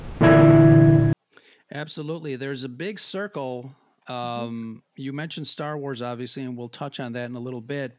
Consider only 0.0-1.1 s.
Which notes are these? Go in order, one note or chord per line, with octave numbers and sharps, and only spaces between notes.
A#2 D3 E3 D4 E4 G#6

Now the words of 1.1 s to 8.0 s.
absolutely there's a big circle um, mm-hmm. you mentioned Star Wars, obviously, and we'll touch on that in a little bit.